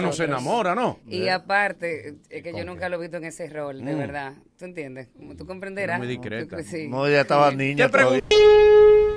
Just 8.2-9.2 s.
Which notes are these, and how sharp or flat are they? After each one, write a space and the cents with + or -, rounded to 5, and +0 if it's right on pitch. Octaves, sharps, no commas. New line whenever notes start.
G#4 +25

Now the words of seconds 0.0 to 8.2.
no se enamora, ¿no? Y aparte, es que yo nunca lo he visto en ese rol, de Mm. verdad. ¿Tú entiendes? Como tú comprenderás. Muy discreta. Yo- sí. No, ya estaba niña Te todavía.